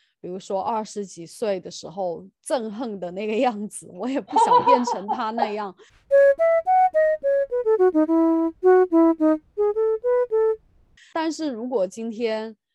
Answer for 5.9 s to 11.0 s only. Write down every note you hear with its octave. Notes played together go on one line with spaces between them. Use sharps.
C#5
E5
F#5
D#5
C#5
B4
A4
F#4
D#4
E4
F#4
E4
D#4
G#4
A4
B4
A4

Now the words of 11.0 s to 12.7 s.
但是如果今天